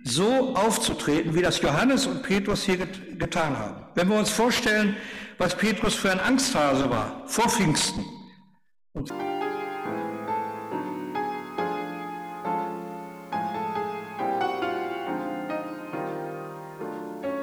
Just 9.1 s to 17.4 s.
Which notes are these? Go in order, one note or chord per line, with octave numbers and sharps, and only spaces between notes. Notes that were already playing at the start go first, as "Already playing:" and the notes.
Already playing: D3 G3 A#3 F4 F5
G4 G5
G#4 G#5
A2 E3 G#3 C4 E4
A4 A5
D3 F#3 B3 D#4
G#4 G#5
F3 A3 D4 F4 G#4 G#5
F3 G#3 C#4 F4 A4 A5
A2 F3 G#3 G#4 G#5
A4 A5
G#4 G#5
A#2 G3 C4 E4 G4 G5
F#4 F#5
F4 F5
D3 F3 G#3 C4 D#4
D#4 D#5
D#3 G3 C4 F4
F#3 A3 D4 F4
C#4 C#5